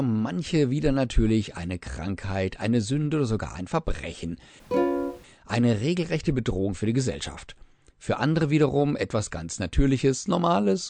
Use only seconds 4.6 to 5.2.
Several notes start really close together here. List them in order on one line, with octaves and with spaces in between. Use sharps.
B4 C#4 F4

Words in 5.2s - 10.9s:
eine regelrechte Bedrohung für die Gesellschaft. Für andere wiederum etwas ganz Natürliches, Normales